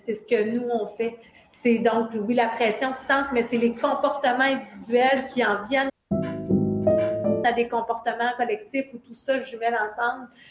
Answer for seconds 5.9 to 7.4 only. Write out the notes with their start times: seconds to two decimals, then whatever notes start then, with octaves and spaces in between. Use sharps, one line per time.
6.11 G#1 G#2 D#3 F#3 B3 E5
6.49 G#1 G#2 D#3 F#3 B3
6.87 A2 F3 A3 D#5
7.24 A2 F3 A3 D5